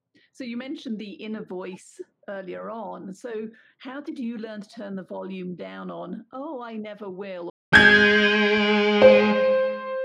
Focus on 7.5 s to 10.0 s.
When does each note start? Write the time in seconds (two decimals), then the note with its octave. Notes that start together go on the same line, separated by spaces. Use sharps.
7.73 G#3 G6 G#6
9.02 C5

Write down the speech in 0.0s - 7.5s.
So you mentioned the inner voice earlier on. So how did you learn to turn the volume down on, oh, I never will,